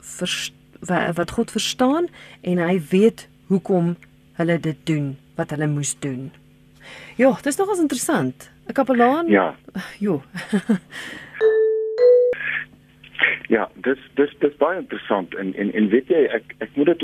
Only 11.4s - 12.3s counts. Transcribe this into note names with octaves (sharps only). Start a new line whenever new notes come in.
A4
B4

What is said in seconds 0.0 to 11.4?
vers, wat God verstaan en hy weet hoekom hulle dit doen wat hulle moes doen. Ja, dit is nogals interessant. 'n Kapelaan? Ja. Jo.